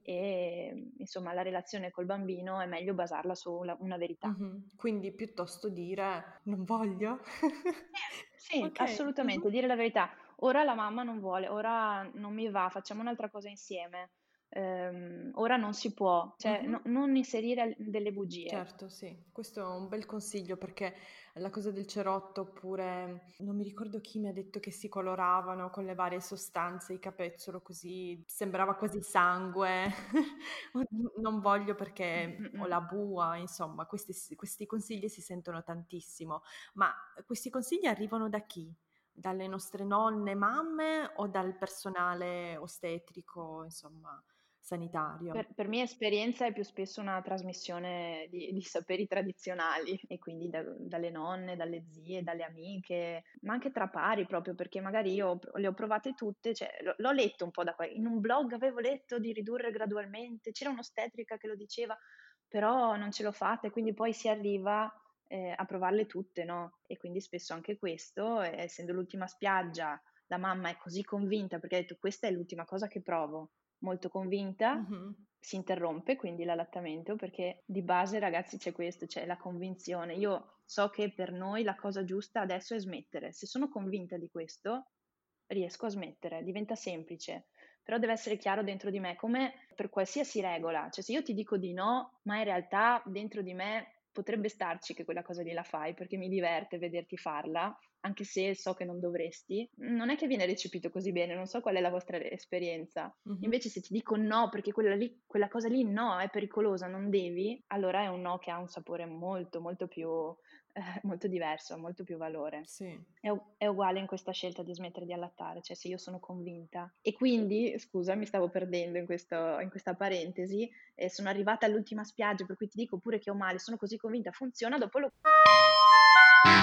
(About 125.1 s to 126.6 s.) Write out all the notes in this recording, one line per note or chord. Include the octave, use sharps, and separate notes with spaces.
D#5
C6
A5
F#5
G2 E4